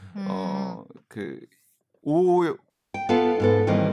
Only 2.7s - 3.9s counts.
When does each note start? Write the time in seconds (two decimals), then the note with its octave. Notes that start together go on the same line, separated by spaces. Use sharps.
2.94 G5
3.09 B3 F4 A4 B4 F5 A5
3.40 G#2 B3 A4
3.67 D#3 E3 G3 A#3 C4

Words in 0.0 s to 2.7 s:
음. 어그 오